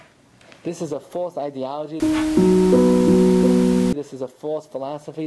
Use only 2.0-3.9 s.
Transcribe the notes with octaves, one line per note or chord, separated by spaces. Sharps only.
D#4
F#3
B3
F#3
B3